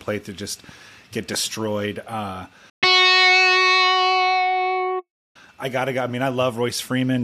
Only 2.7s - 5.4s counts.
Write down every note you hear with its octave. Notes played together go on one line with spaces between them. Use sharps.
F#4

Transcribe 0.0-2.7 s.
play to just get destroyed. Uh,